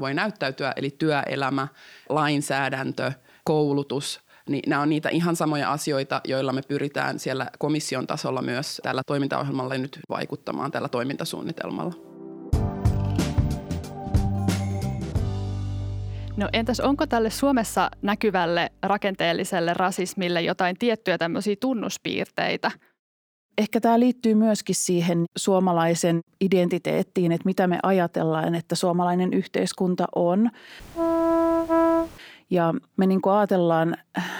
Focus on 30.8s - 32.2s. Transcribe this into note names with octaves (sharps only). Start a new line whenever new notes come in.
E4
E4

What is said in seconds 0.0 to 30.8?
voi näyttäytyä, eli työelämä, lainsäädäntö, koulutus– niin nämä on niitä ihan samoja asioita, joilla me pyritään siellä komission tasolla myös tällä toimintaohjelmalla nyt vaikuttamaan tällä toimintasuunnitelmalla. No entäs onko tälle Suomessa näkyvälle rakenteelliselle rasismille jotain tiettyjä tämmöisiä tunnuspiirteitä? Ehkä tämä liittyy myöskin siihen suomalaisen identiteettiin, että mitä me ajatellaan, että suomalainen yhteiskunta on.